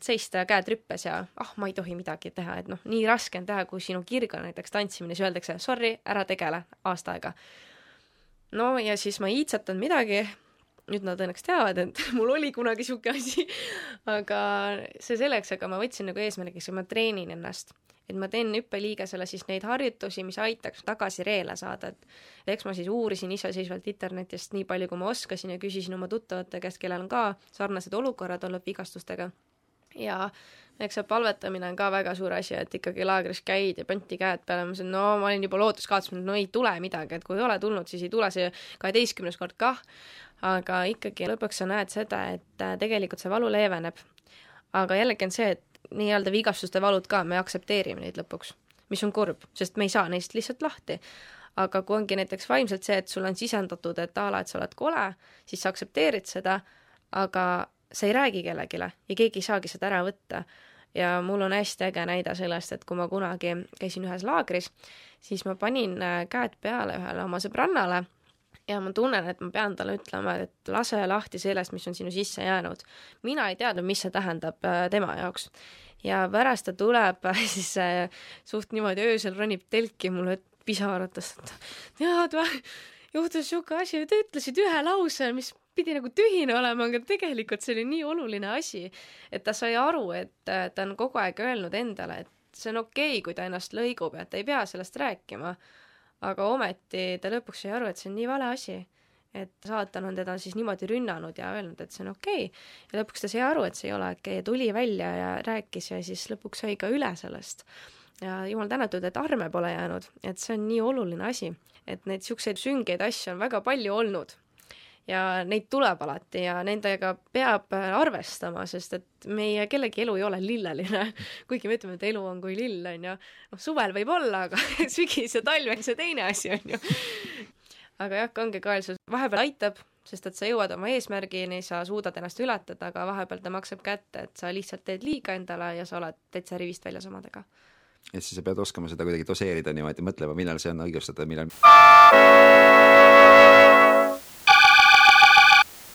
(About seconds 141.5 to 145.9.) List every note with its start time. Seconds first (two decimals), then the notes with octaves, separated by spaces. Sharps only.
141.64 E5 F5 A5 D6
142.12 A3 C#4 F#4 B4 C#5 E5
144.47 G5 G#5 D6 F#6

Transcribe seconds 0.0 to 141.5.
seista käed rüppes ja ah ma ei tohi midagi teha, et noh, nii raske on teha, kui sinu kirg on näiteks tantsimine, siis öeldakse sorry, ära tegele aasta aega. no ja siis ma ei iitsetanud midagi, nüüd nad õnneks teavad, et mul oli kunagi niisugune asi, aga see selleks, aga ma võtsin nagu eesmärgiks, et ma treenin ennast. Et ma teen hüppeliigesele siis neid harjutusi, mis aitaks tagasi reele saada, et eks ma siis uurisin iseseisvalt internetist nii palju, kui ma oskasin ja küsisin oma tuttavate käest, kellel on ka sarnased olukorrad olnud vigastustega. Ja eks see palvetamine on ka väga suur asi, et ikkagi laagris käid ja panti käed peale, ma mõtlesin, no ma olin juba lootust kaotanud, no ei tule midagi, et kui ei ole tulnud, siis ei tule see kaheteistkümnes kord kah, aga ikkagi lõpuks sa näed seda, et tegelikult see valu leeveneb. aga jällegi on see, et nii-öelda vigastuste valud ka, me aktsepteerime neid lõpuks, mis on kurb, sest me ei saa neist lihtsalt lahti. aga kui ongi näiteks vaimselt see, et sulle on sisendatud, et a la, et sa oled kole, siis sa aktsepteerid seda, aga sa ei räägi kellelegi ja keegi ei saagi seda ära võtta. ja mul on hästi äge näide sellest, et kui ma kunagi käisin ühes laagris, siis ma panin äh, käed peale ühele oma sõbrannale ja ma tunnen, et ma pean talle ütlema, et lase lahti sellest, mis on sinu sisse jäänud. mina ei teadnud, mis see tähendab äh, tema jaoks. ja pärast ta tuleb siis äh, suht niimoodi öösel ronib telki mulle pisarates, et tead või, juhtus niisugune asi, te ütlesite ühe lause, mis pidi nagu tühine olema, aga tegelikult see oli nii oluline asi, et ta sai aru, et äh, ta on kogu aeg öelnud endale, et see on okei okay,, kui ta ennast lõigub ja ta ei pea sellest rääkima. Aga ometi ta lõpuks sai aru, et see on nii vale asi, et saatan on teda siis niimoodi rünnanud ja öelnud, et see on okei. Okay.. ja lõpuks ta sai aru, et see ei ole okei okay ja tuli välja ja rääkis ja siis lõpuks sai ka üle sellest. ja jumal tänatud, et arme pole jäänud, et see on nii oluline asi, et neid niisuguseid süngeid asju on väga palju olnud ja neid tuleb alati ja nendega peab arvestama, sest et meie kellegi elu ei ole lilleline. kuigi me ütleme, et elu on kui lill, on ju. noh, suvel võib olla, aga sügis ja talv on see teine asi, on ju. aga jah, kangekaelsus vahepeal aitab, sest et sa jõuad oma eesmärgini, sa suudad ennast ületada, aga vahepeal ta maksab kätte, et sa lihtsalt teed liiga endale ja sa oled täitsa rivist väljas omadega. et siis sa pead oskama seda kuidagi doseerida niimoodi, mõtlema, millal see on õigustatud, millal